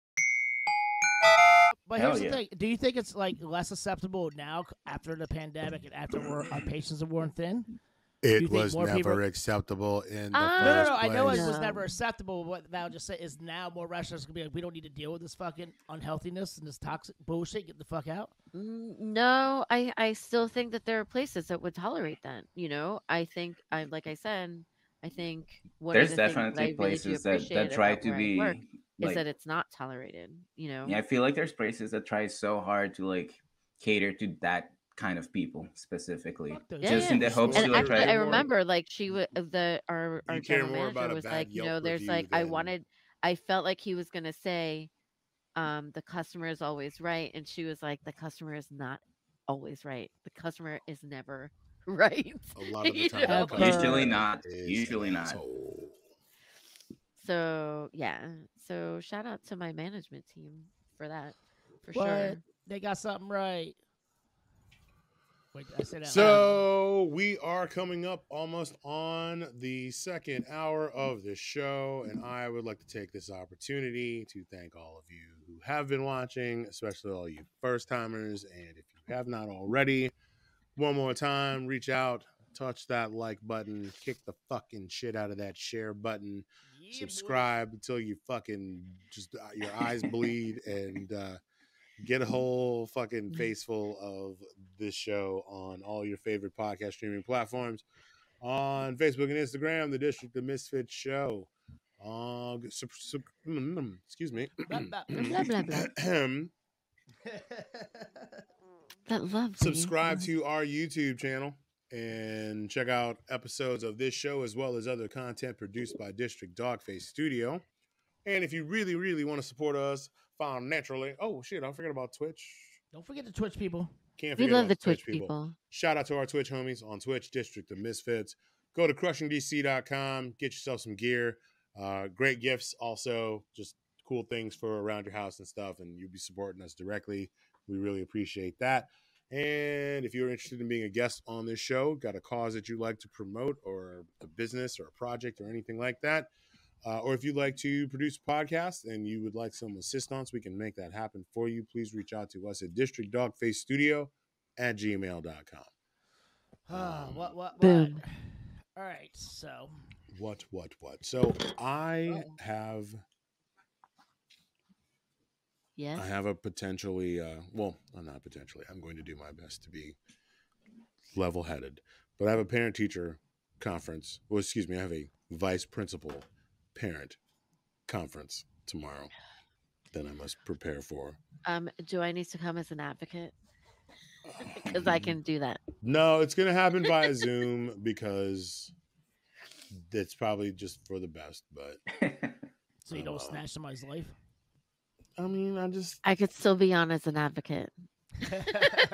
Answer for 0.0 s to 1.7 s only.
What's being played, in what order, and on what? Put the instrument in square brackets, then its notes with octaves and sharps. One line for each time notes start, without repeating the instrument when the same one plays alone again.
[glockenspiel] C7 C#7
G#5
F#6 D7
[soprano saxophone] E5 [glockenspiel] A5 D#6 E6
[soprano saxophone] F5 [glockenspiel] D7